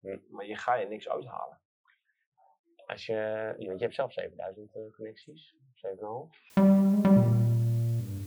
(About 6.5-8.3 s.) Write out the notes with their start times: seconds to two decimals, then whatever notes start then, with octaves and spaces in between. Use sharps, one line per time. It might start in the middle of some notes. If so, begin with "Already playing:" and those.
6.57 G3
6.93 G#3
7.05 G3
7.16 A#2
8.00 G2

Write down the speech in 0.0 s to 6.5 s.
Ja. Maar je ga je niks uithalen. Als je, want je hebt zelf 7000 eh, connecties, 7,5.